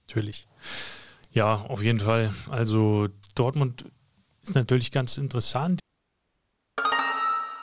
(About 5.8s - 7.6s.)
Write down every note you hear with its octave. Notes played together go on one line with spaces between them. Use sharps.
F6
D#6
A#5
E6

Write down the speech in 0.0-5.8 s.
Natürlich. Ja, auf jeden Fall. Also Dortmund ist natürlich ganz interessant.